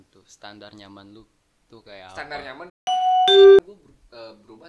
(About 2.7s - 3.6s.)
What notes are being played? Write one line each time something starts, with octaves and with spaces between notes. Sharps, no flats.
F#5
G4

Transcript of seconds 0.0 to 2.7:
tuh, standar nyaman lu tuh kayak standar apa? nyaman